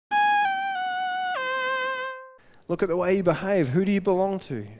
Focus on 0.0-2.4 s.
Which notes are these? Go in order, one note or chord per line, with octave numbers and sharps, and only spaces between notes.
G#5
G5
F#5
C5